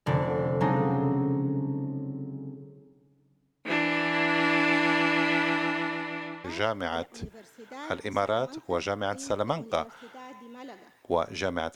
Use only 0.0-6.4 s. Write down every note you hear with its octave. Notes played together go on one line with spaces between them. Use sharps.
F1 D3 D5
C#3 F#3 G#3 C4 D4 D#4
E3 D4